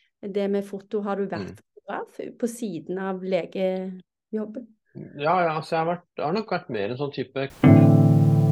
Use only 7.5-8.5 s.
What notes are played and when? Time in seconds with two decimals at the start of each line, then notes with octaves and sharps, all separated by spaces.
7.63 A2 D3 E3 C4